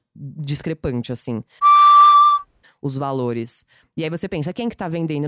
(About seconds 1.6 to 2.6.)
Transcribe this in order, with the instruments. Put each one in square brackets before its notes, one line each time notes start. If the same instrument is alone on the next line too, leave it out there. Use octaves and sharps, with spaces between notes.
[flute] D6